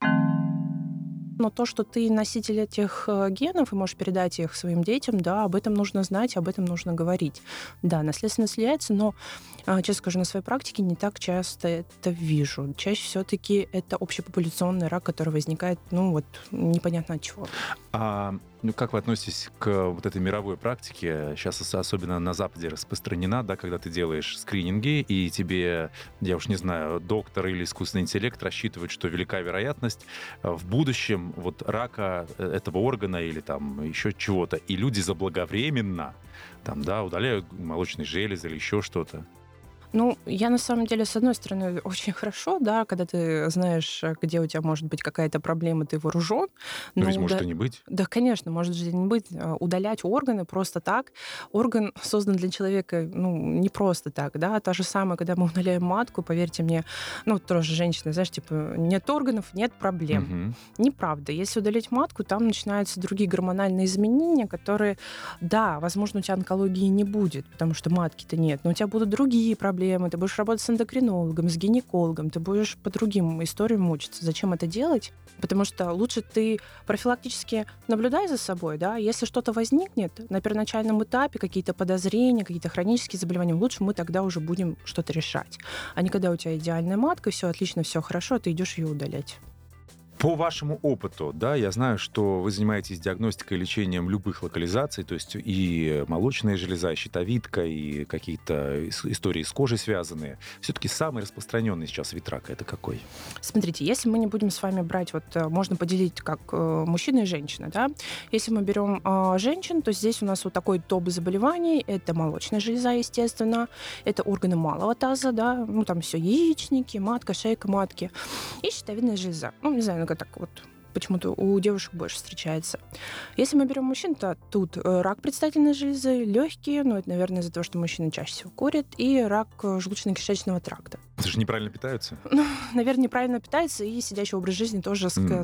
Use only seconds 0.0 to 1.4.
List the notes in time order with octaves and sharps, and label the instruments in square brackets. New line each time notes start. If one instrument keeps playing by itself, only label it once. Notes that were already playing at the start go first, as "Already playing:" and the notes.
[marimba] D#3 F3 G3 A3 C4